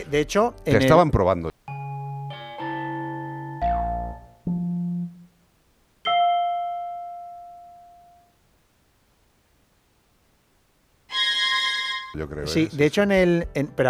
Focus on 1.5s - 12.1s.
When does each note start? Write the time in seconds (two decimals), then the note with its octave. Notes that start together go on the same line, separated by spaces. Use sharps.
1.68 C#3 G#5
2.30 D5 G#5 G7
2.58 C#3 E4 C5 A5 A#5 A6
3.62 A#1 F5
4.47 F3
6.05 F5 E6 C7 G7
11.11 C6 G#6 A#6